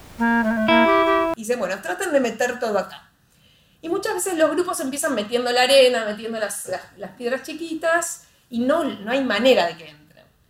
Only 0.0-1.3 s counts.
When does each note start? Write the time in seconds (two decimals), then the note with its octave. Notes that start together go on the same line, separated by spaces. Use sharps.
0.18 A#3
0.43 A3
0.50 A#3
0.56 A3
0.68 A#3 E4
0.86 G4
1.05 G4